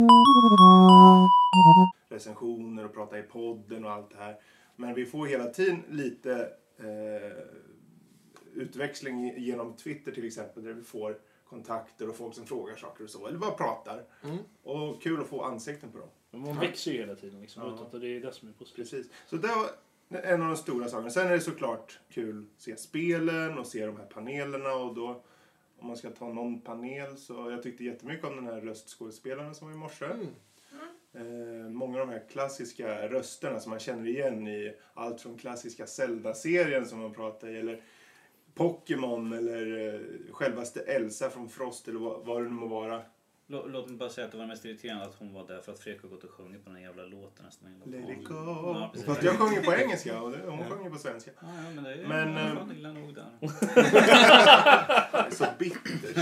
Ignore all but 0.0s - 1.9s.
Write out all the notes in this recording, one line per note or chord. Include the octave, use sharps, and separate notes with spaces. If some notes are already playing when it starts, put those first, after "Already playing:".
Already playing: A#3
B5
C#4 C#6
B3
A#3
G#3
F#3 C#6
B5
F#3 A#5
E3
F#3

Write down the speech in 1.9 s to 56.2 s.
recensioner och prata i podden och allt det här. Men vi får hela tiden lite eh, utväxling genom Twitter till exempel där vi får kontakter och folk som frågar saker och så. Eller bara pratar. Mm. Och kul att få ansikten på dem. Men man växer ju hela tiden liksom, Ja. utåt och det är det som är positivt. Precis. Så det var en av de stora sakerna. Sen är det såklart kul att se spelen och se de här panelerna och då om man ska ta någon panel så jag tyckte jättemycket om den här röstskådespelaren som var i morse. Mm. Eh, många av de här klassiska rösterna som man känner igen i allt från klassiska Zelda-serien som man pratar i eller Pokémon eller eh, självaste Elsa från Frost eller vad, vad det nu må vara. Lå- Låt mig bara säga att det var mest irriterande att hon var där för att Fredrik har gått och sjungit på den jävla låten nästan hela Let it go. Ja, precis. Fast jag sjunger på engelska och det- hon sjunger på svenska. Ja, ja, men det är Men, men, eh, fan illa nog där. Det är så bittert.